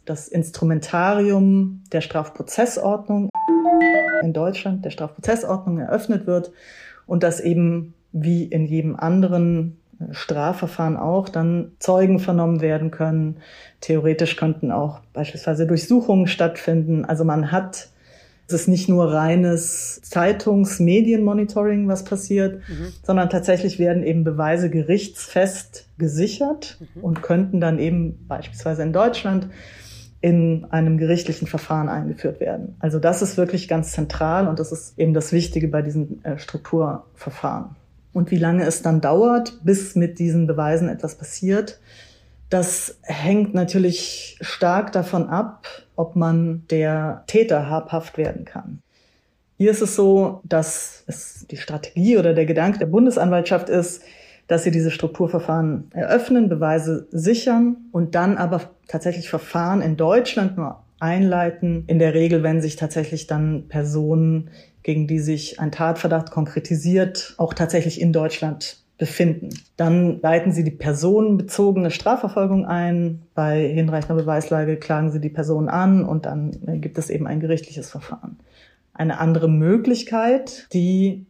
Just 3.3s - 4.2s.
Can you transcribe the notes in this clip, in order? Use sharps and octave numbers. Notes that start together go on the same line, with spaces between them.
A5
E4
F5
B6
D#5
F#6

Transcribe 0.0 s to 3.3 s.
das Instrumentarium der Strafprozessordnung